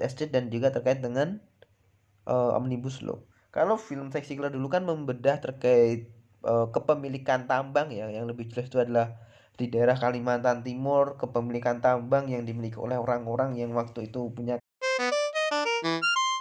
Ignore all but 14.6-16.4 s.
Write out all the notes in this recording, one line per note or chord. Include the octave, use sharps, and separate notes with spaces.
C5
B3
D5
D#5
D4
A#4
E3
F6
C6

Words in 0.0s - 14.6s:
estate dan juga terkait dengan uh, omnibus law. Kalau film Sexy Killer dulu kan membedah terkait uh, kepemilikan tambang ya. Yang lebih jelas itu adalah di daerah Kalimantan Timur kepemilikan tambang yang dimiliki oleh orang-orang yang waktu itu punya